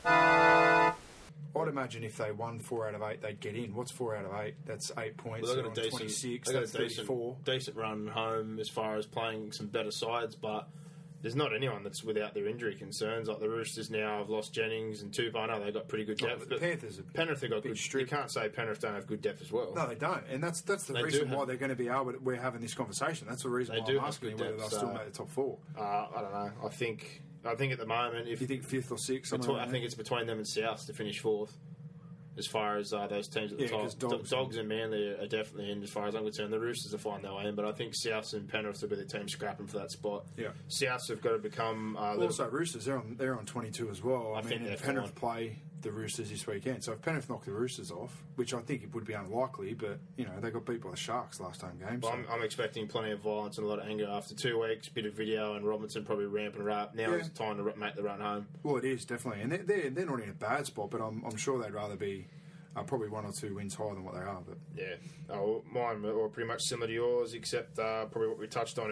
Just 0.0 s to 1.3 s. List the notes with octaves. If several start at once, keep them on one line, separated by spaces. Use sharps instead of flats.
D3 E3 B4 F5 A5 D#6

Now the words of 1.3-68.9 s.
I'd imagine if they won four out of eight, they'd get in. What's four out of eight? That's eight points. Well, they've got a decent, 26. they've got That's a decent, 34. decent run home as far as playing some better sides, but there's not anyone that's without their injury concerns. Like the Roosters now have lost Jennings and Tupou. I know they've got pretty good Oh, depth. but the Panthers Penrith have got good. You can't say Penrith don't have good depth as well. No, they don't, and that's that's the They reason why have- they're going to be able. To, we're having this conversation. That's the reason They why do I'm asking good whether they'll depth, still make the top four. Uh, I don't know. I think I think at the moment, if you think fifth or sixth? between, I think it's between them and South to finish fourth. As far as uh, those teams at the Yeah, top, Dogs- Do- Dogs and Manly are definitely in. As far as I'm concerned, the Roosters will find their way in, but I think Souths and Penrith will be the team scrapping for that spot. Yeah. Souths have got to become. Uh, little- Also, Roosters they're on they're on twenty two as well. I, I mean, think and Penrith play the Roosters this weekend. So if Penrith knock the Roosters off, which I think it would be unlikely, but you know they got beat by the Sharks last home game. Well, So. I'm, I'm expecting plenty of violence and a lot of anger after two weeks. Bit of video and Robinson probably ramping her up. Now Yeah. it's time to make the run home. well, it is definitely, and they're, they're they're not in a bad spot, but I'm I'm sure they'd rather be uh, probably one or two wins higher than what they are. But Yeah, oh, mine were pretty much similar to yours, except uh, probably what we touched on